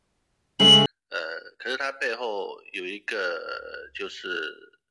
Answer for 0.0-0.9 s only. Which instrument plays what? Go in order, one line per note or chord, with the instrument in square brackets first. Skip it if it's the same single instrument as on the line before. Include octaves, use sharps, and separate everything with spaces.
[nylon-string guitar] C#3 G#3 A3 [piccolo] F#7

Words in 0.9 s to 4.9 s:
呃，可是它背后有一个就是